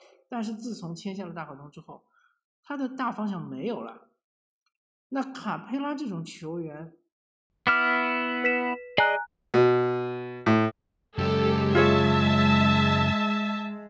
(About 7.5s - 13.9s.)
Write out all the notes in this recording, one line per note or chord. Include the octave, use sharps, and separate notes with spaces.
B3 E4 D6 F6
B4 B6 E7
G#4 D5 D#5 G#5 A#5 F#6
B2
A2
F#2 C#3 G#3 G4 A4
F4 G#4 C#5 E5 A5